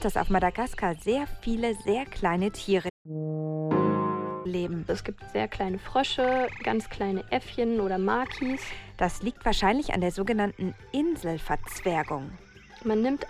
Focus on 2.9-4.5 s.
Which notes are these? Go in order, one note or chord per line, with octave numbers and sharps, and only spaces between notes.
D#3
G#2 F#3